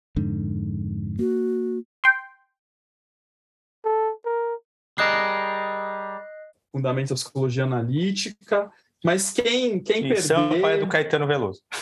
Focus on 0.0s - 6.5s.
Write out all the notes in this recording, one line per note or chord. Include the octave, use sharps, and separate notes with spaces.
F2 G#2 D3
A#3 F#4
G5 C6
A4
A#4
G3 G#4 A#4 D#5 F#6 C7